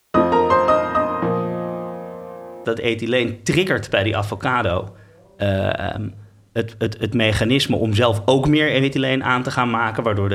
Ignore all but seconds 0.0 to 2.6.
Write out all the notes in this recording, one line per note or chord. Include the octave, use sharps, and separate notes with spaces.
F2 F3 D#5 D#6
A#4 A#5
C5 C6
D#5 D#6
D#5 D#6
A#2 F3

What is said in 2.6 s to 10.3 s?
Dat ethyleen triggert bij die avocado eh, ehm, het, het, het mechanisme om zelf ook meer ethyleen aan te gaan maken, waardoor de